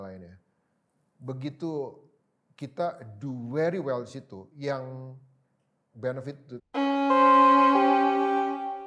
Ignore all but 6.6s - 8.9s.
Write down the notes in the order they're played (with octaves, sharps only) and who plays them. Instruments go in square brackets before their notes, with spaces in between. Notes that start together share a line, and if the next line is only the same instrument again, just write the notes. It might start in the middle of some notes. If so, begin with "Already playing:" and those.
[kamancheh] C#4
[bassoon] C5
G4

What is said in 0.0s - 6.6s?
lain ya. Begitu kita do very well di situ, yang benefit